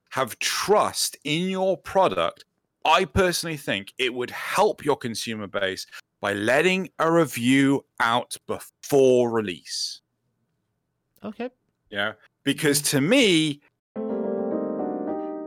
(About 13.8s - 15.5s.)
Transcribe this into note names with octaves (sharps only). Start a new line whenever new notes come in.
A3 C4
G3 A#3
G3 A#3
A3 C4
C4 D#4
D4 F#4
D#4 G4